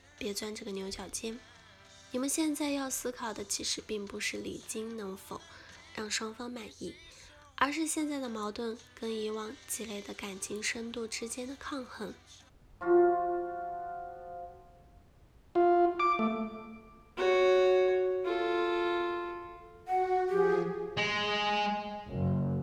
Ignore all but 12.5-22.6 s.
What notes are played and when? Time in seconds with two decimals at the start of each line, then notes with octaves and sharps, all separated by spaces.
12.81 F3 F4 F#4
15.55 F4
16.00 D6
16.19 A3
17.17 F#4 C#5
18.25 F4 A4
19.88 F#4 F#5
20.30 F3 G4 G#4
20.97 G#3
22.11 F#1